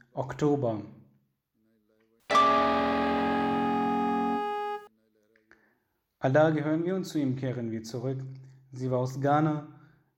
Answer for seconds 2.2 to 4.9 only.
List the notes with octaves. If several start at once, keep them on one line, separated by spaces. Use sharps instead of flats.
A#3 C#4 G#4 D5 E5 D6